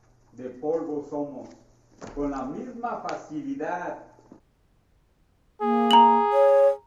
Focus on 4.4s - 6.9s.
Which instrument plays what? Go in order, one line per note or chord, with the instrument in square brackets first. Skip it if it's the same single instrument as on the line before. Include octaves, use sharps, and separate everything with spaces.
[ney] A#3 [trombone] G#4
[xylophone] A#5 F#7
[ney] C#5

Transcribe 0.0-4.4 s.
de polvo somos, con la misma facilidad